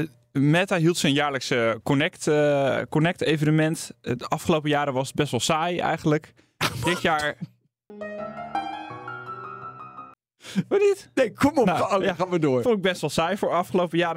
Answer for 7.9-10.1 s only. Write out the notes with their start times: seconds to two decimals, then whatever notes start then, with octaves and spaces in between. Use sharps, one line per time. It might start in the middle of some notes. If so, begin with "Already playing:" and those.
Already playing: G#3
8.01 D#5
8.18 D2 E5
8.37 F5
8.54 D#4 G5
8.73 G#5
8.90 B2 C#6
9.08 F6
9.26 G3 E6
9.44 D#6
9.62 C2 E6
9.79 D#6
9.97 C4 D#6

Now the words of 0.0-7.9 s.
Uh, Meta hield zijn jaarlijkse Connect, uh, Connect evenement. De afgelopen jaren was het best wel saai eigenlijk. Dit jaar...